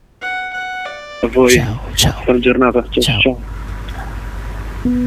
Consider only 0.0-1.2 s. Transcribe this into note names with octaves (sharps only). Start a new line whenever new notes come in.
F#5
F#5
D5